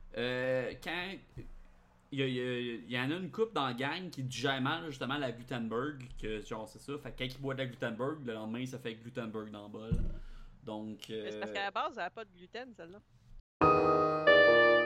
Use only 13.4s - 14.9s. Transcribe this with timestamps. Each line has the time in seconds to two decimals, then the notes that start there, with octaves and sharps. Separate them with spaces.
13.61 E2 D#3 D#6
14.27 E2 D5
14.47 A#2